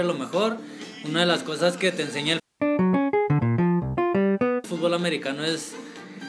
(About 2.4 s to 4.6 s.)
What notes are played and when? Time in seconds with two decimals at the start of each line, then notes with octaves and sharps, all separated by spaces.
2.62 D4
2.79 F#3
2.94 C#4
3.13 G#4
3.30 D3
3.42 A#2
3.58 F3
3.82 C2
3.98 F4
4.15 G3
4.41 B3